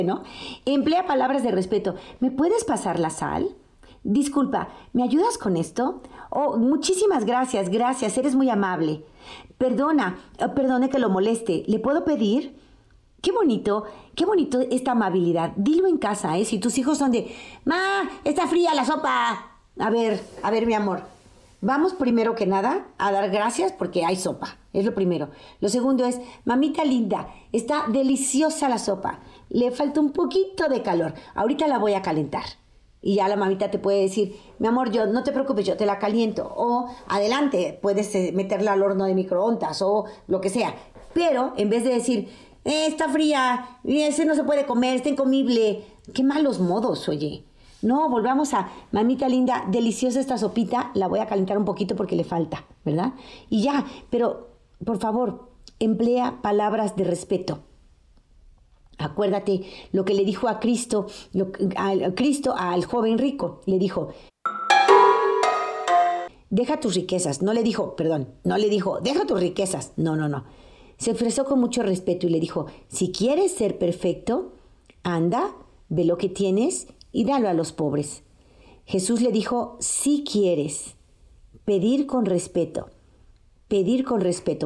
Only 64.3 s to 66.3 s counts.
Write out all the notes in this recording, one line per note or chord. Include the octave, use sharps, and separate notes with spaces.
E6
G5 G#5
G4 A4 A#4 B5
D#5 F#5
F3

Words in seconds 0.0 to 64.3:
¿no? Emplea palabras de respeto. ¿Me puedes pasar la sal? Disculpa, ¿me ayudas con esto? Oh, muchísimas gracias, gracias, eres muy amable. Perdona, eh, perdone que lo moleste, ¿le puedo pedir? Qué bonito, qué bonito esta amabilidad. Dilo en casa, ¿eh? Si tus hijos son de, ma, está fría la sopa. A ver, a ver, mi amor. Vamos primero que nada a dar gracias porque hay sopa. Es lo primero. Lo segundo es, mamita linda, está deliciosa la sopa. Le falta un poquito de calor. Ahorita la voy a calentar. Y ya la mamita te puede decir, mi amor, yo no te preocupes, yo te la caliento. O adelante, puedes eh, meterla al horno de microondas o lo que sea. Pero en vez de decir, eh, está fría, ese no se puede comer, está incomible. Qué malos modos, oye. No, volvamos a, mamita linda, deliciosa esta sopita, la voy a calentar un poquito porque le falta, ¿verdad? Y ya, pero por favor, emplea palabras de respeto. Acuérdate lo que le dijo a Cristo, a Cristo al joven rico. Le dijo,